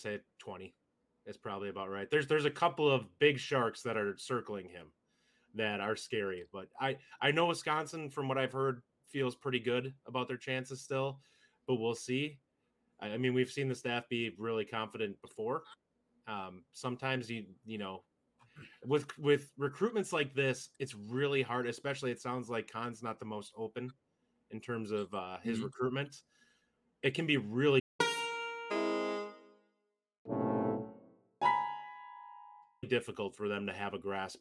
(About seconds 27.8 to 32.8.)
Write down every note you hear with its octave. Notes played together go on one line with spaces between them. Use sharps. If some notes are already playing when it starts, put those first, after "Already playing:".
A#4
G#3 C4 E4
B1 A2 C3 A3 A#3 C#4
G#5 A#5 B5 B6